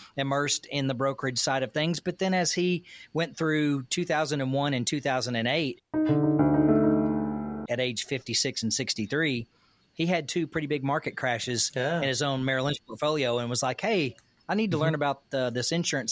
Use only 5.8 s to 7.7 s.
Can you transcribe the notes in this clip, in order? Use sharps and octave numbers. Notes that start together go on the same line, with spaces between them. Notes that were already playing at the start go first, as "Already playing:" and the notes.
D#4
D3
D#4
D2
D#4
A3
D#4